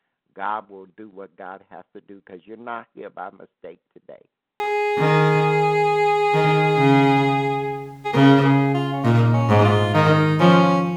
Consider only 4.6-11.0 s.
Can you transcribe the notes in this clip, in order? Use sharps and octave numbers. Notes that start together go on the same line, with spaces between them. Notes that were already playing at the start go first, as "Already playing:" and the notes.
Already playing: G#4
D#3
D#3
C#3
G#4
C#3 A#4
G#4
F4
C#4
A#2 D#4
C#4
G#2
F4
D#3 D#4
F3 C#4